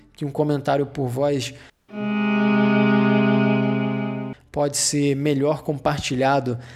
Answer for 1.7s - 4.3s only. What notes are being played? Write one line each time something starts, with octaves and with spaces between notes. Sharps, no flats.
C3 G#3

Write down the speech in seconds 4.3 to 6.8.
pode ser melhor compartilhado